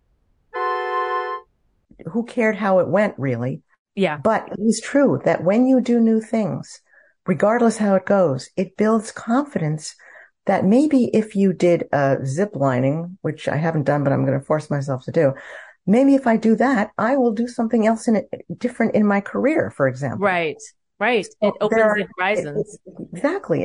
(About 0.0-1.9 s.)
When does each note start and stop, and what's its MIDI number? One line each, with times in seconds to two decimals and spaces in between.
0.54 1.35 66
0.54 1.35 68
0.54 1.35 69
0.54 1.35 71
0.54 1.35 81
0.54 1.35 84